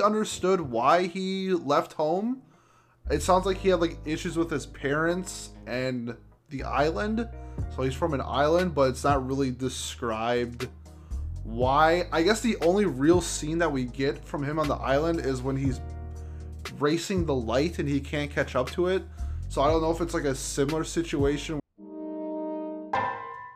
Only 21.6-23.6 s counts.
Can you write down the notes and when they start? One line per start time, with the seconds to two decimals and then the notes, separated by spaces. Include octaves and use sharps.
21.79 G3 A3 D#4
22.93 A#4 C5 G5 B5 C6 A6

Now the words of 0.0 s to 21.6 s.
understood why he left home. It sounds like he had like issues with his parents and the island. So he's from an island, but it's not really described why. I guess the only real scene that we get from him on the island is when he's racing the light and he can't catch up to it. So I don't know if it's like a similar situation